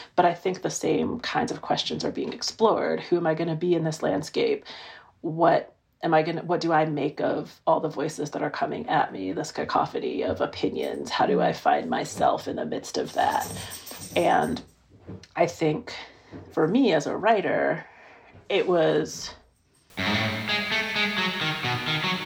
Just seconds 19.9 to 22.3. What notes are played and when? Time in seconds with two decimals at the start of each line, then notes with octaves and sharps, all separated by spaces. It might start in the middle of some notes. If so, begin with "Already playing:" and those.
19.99 F#2
20.06 G#2
20.14 A2
20.49 G#3
20.72 A3
20.96 G#3
21.18 F#3
21.41 D#3
21.64 B2
21.88 D#3
22.04 F#3